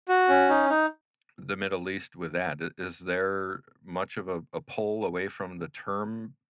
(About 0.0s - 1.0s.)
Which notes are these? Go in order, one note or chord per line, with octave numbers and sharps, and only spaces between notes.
F#4
C#4
D#4
D#4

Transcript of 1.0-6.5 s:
the Middle East with that? Is there much of a, a pull away from the term